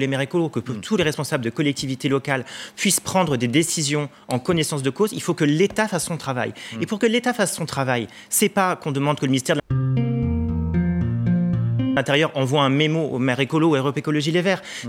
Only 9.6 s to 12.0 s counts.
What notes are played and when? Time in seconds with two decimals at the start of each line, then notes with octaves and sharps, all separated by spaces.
9.70 C3
9.97 A#3
10.22 E2
10.49 E2
10.74 F3
11.01 A#2
11.26 F3
11.53 A#2
11.79 C4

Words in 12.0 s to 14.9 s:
l'Intérieur envoie un mémo aux maires écolos ou à Europe Écologie Les Verts, mm.